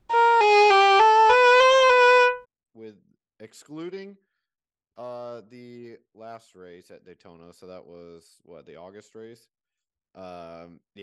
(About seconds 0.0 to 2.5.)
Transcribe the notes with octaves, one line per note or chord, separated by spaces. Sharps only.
A#4
G#4
G4
A4
B4
C5
B4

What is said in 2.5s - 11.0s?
with excluding Uh, the last race at Daytona, so that was what the August race. Um, he